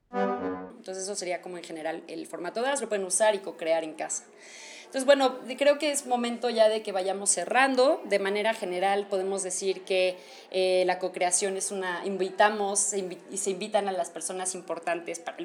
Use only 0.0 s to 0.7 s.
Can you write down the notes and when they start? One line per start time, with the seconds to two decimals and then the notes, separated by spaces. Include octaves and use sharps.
0.13 G3 B3
0.37 F#2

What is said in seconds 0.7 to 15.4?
Entonces eso sería como en general el formato DAS, lo pueden usar y co-crear en casa. Entonces, bueno, creo que es momento ya de que vayamos cerrando. De manera general, podemos decir que eh, la co-creación es una, invitamos y se invitan a las personas importantes para el